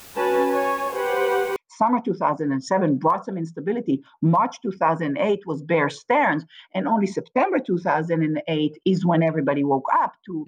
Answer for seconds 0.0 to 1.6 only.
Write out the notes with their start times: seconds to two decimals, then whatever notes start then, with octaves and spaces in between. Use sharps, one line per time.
0.15 C#4 F#4 B4 G#5 A5
0.51 C#5 G#5
0.94 G4 B4 C5 F#5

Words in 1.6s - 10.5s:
Summer 2007 brought some instability. March 2008 was Bear Stearns, and only September 2008 is when everybody woke up to,